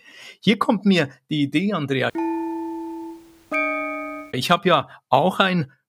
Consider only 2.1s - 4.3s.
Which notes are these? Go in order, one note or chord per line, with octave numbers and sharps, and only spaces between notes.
E4 A5
D4 D#5 D#6 G6 C#7 D7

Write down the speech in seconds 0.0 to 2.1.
Hier kommt mir die Idee, Andrea.